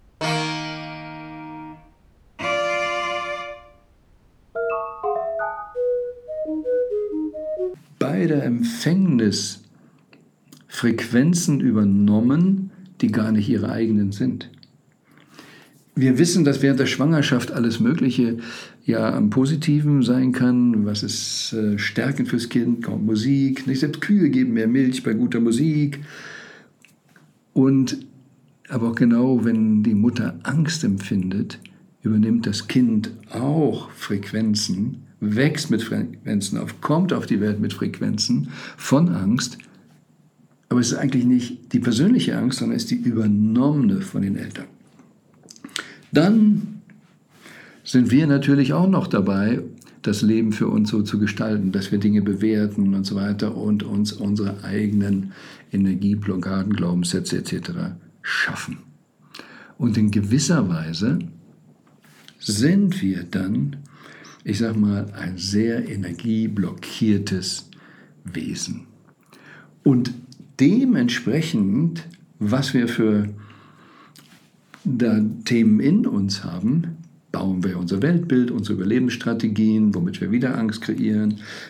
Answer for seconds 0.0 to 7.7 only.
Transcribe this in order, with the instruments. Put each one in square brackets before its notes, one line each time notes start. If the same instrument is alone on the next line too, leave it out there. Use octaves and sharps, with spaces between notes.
[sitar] D#3 A#3
[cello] F4 D5
[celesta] A#4 E5 F6
A5 C#6 D#6 E7
G#4 F5 F#5 C6
E5
G#5 A5 D#6 F#6
[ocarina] B4
D#5
D#4
B4
G#4
D#4
D#5
F#4